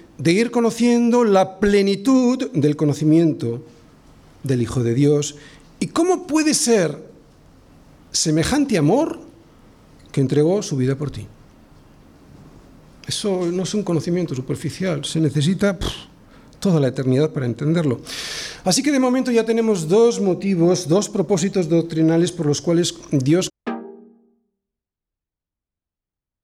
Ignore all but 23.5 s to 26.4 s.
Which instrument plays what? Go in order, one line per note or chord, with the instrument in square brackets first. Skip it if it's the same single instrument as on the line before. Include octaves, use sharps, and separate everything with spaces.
[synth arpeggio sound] G3 G#3 A#3 E4 G4 G#4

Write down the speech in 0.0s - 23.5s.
de ir conociendo la plenitud del conocimiento del Hijo de Dios. ¿Y cómo puede ser semejante amor que entregó su vida por ti? Eso no es un conocimiento superficial, se necesita toda la eternidad para entenderlo. Así que de momento ya tenemos dos motivos, dos propósitos doctrinales por los cuales Dios